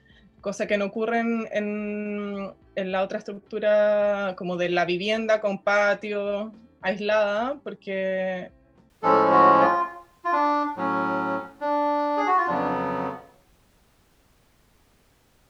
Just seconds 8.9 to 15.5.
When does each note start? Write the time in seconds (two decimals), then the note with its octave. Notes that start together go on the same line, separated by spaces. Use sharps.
9.03 A2 F3 G#3 C#4 A4
9.31 F#4
9.60 F4
10.25 F4
10.33 D4
10.76 A2 F#3 C#4
11.61 D4
12.17 G#4
12.27 F#4
12.37 F4
12.47 F2 C#3 F#3 B3 D4